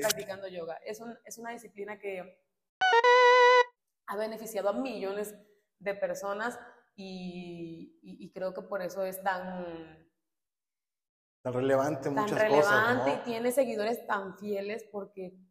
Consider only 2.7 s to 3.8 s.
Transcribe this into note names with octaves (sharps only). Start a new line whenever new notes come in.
F#5
A#4
B4